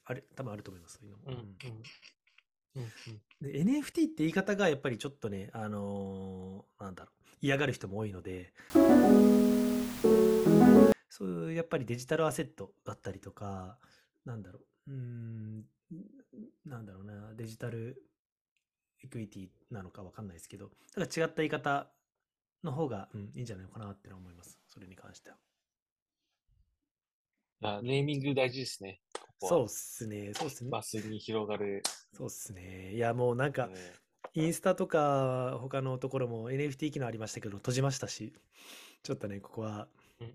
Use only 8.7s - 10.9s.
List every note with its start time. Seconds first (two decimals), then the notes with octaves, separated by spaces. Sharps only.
8.75 C#4 E4
8.89 B3 D4
9.03 G#3 B3
10.04 F#3 A3
10.46 E3 G#3
10.60 G#3 B3
10.75 A3 C#4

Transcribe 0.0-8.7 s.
あれ、多分あると思います、そういうのも。うん、うん。で、NFT って言い方がやっぱりちょっとね、あのーなんだろう、嫌がる人も多いので、